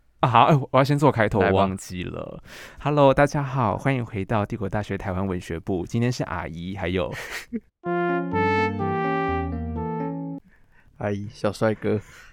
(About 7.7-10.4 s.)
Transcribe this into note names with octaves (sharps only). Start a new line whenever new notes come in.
F3 F4
C#4
G2 A4
A#3
E3 G4
C#4
E2
A#3
E3 A4
C#4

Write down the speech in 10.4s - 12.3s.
阿姨 小帅哥，